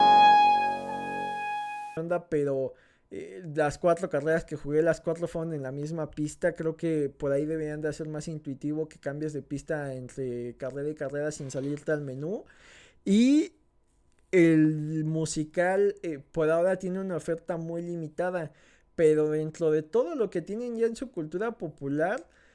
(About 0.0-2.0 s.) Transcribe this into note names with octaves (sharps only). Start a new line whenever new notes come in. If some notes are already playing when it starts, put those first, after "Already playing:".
Already playing: F#1 E2 C#3 G#3 C#4 G#5
F#1 F#2 C#3
G#5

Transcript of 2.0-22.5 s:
onda, pero eh, las cuatro carreras que jugué, las cuatro fueron en la misma pista. Creo que por ahí deberían de ser más intuitivo que cambies de pista entre carrera y carrera sin salirte al menú. Y el musical eh, por ahora tiene una oferta muy limitada, pero dentro de todo lo que tienen ya en su cultura popular,